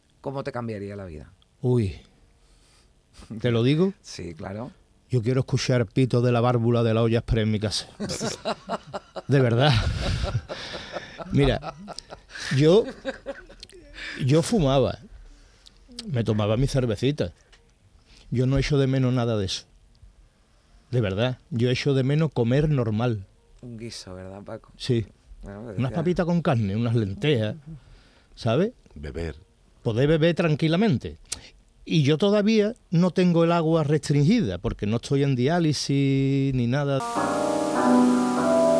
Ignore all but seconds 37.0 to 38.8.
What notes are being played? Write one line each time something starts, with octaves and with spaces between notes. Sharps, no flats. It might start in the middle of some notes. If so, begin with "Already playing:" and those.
Already playing: A#3
G2 D#3 G#3 C#4
B2 G3 B3
G2 E3 G3